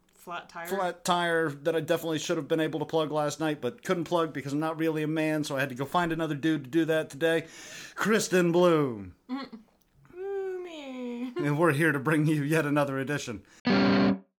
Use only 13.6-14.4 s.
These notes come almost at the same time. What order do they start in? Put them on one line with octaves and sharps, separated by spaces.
B3 G3 C#4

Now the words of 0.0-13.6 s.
Flat tire. flat tire that I definitely should have been able to plug last night, but couldn't plug because I'm not really a man, so I had to go find another dude to do that today. Kristen Bloom. Ooh, me. and we're here to bring you yet another edition